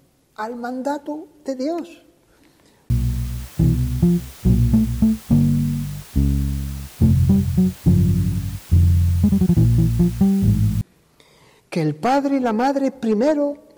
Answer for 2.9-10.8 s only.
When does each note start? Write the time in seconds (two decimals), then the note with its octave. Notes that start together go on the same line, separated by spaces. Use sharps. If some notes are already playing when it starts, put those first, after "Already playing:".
Already playing: B1 A#2
3.59 C2 B2 E3
4.02 F3
4.45 B1 F#3
4.49 A#2
4.73 A3
5.02 A3
5.30 G1 G2 D3 A#3
6.16 C#2 C#3
7.01 G1 F2 C3 A3
7.29 G3
7.58 F#3
7.86 G#1 F#2 C#3 F3
8.72 F1 F2 D3
9.23 G#3
9.32 G3
9.41 F#3
9.49 F3
9.57 A#2 E3
9.59 A#1
9.78 E3
9.99 F3
10.21 G3
10.42 A1 G#2